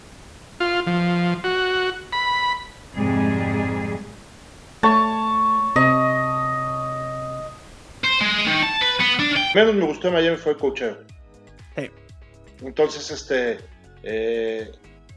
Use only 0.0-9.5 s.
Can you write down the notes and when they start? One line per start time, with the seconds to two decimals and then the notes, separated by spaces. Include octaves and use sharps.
0.60 F4
0.87 F3
1.44 F#4
2.13 B5
2.93 F2 G#2 C3 G3 G#3 G#4
4.83 A3 C#5 A5
5.76 C3 D#5
8.04 C5
8.21 G#3
8.47 D#3
8.63 A5
8.82 B4
9.01 B3
9.20 D4
9.37 G5